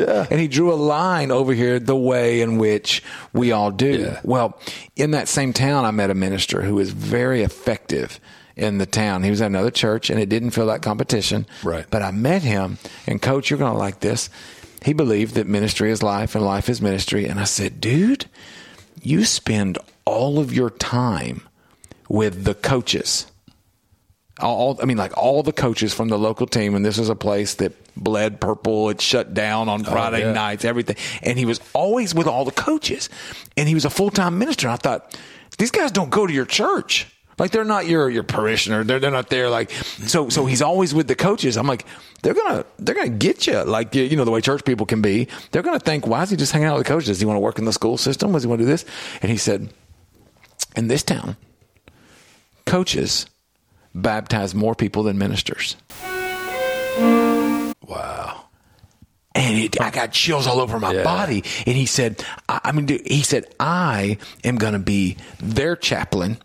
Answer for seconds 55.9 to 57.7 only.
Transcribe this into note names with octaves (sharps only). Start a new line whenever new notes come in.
F#4
C5
A#3 D4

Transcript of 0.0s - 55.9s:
And he drew a line over here the way in which we all do. Well, in that same town, I met a minister who was very effective in the town. He was at another church and it didn't feel like competition. Right. But I met him and coach, you're going to like this. He believed that ministry is life and life is ministry. And I said, dude, you spend all of your time with the coaches All, I mean, like all the coaches from the local team, and this is a place that bled purple. It shut down on oh, Friday yeah. nights, everything. And he was always with all the coaches, and he was a full time minister. I thought these guys don't go to your church. Like they're not your your parishioner. They're they're not there. Like so so he's always with the coaches. I'm like they're gonna they're gonna get you. Like you you know the way church people can be. They're gonna think why is he just hanging out with the coaches? Does he want to work in the school system? Does he want to do this? And he said, in this town, coaches baptize more people than ministers.